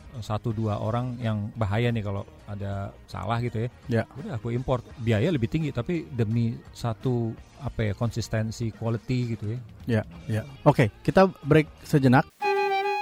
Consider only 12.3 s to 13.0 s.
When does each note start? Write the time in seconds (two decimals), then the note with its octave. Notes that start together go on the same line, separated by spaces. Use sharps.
12.42 G4 G#5
12.56 G#5
12.70 G5
12.83 G#5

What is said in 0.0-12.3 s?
satu dua orang yang bahaya nih kalau ada salah gitu ya. Ya. Udah aku import, biaya lebih tinggi tapi demi satu apa ya konsistensi quality gitu ya. Ya, ya. Oke, kita break sejenak.